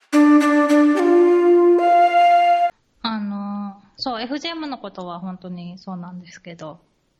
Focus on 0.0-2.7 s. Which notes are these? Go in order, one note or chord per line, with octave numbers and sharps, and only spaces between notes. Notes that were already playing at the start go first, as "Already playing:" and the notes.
D4
D4
D4
G4
F4
F5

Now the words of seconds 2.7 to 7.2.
あの、そう、FGM のことは本当にそうなんですけど、